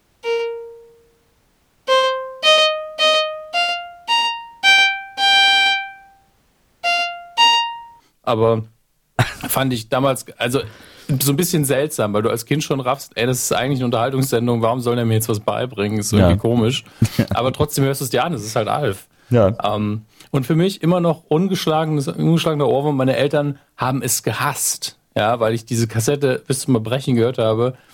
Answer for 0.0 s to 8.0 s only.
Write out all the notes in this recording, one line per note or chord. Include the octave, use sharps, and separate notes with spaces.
A#4
C5
D#5
D#5
F5
A#5
G5
G5
F5
A#5